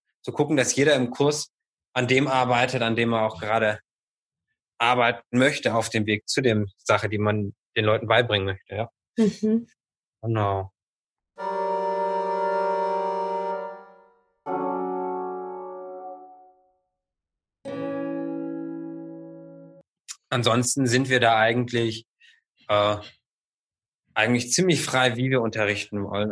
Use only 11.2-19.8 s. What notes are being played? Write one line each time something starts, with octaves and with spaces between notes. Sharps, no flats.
F#3 G3 A#4 D5
F#3 C#4 D4 A4
E3 C#4